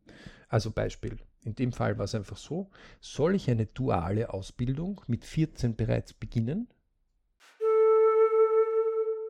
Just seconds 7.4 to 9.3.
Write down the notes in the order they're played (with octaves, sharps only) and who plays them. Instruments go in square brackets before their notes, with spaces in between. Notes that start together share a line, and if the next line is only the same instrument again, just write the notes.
[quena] A4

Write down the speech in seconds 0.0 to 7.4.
Also Beispiel, in dem Fall war es einfach so, soll ich eine duale Ausbildung mit 14 bereits beginnen?